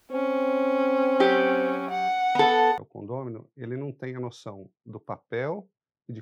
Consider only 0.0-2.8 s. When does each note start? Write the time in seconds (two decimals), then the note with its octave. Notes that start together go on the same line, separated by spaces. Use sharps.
0.12 C4 C#4
1.20 F#3 G4
1.90 F#5
2.35 B3 A4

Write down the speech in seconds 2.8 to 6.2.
o condômino, ele não tem a noção do papel de